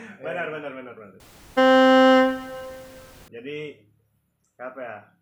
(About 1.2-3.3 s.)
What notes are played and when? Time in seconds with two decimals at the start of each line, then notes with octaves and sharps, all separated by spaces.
1.57 C4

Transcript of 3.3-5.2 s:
Jadi apa ya?